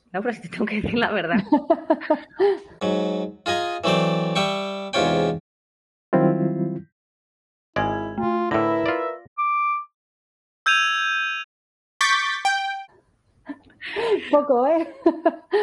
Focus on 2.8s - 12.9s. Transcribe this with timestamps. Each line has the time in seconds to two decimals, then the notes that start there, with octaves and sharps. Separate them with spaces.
2.82 G#2 F#3
3.46 F4 G#4 D#5 G#5 A#5
3.84 E3 F#3 A3 C4 C5 D5
4.36 G3 E5 G5 C#6
4.93 E2 G#2 C3 F4 C#5 G5
6.13 D#3 F#3 G3 C4 E4 F4
7.76 G#1 G#3 E4 D5 G#5 G#6
8.18 A3 F4
8.51 A2 D3 E4 A#4 B4 E5 A#6
8.86 F4 D5
9.38 D6
10.66 E6 G6 G#6 D#7 F7
12.01 C#6 D6 G6 A6 B6
12.45 G5